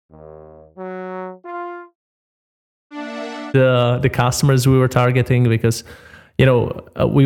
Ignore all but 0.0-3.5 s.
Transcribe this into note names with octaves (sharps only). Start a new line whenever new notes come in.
D#2
F#3
F4
A#3 D4 E5 F#5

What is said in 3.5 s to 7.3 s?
uh, the customers we were targeting because you know uh, we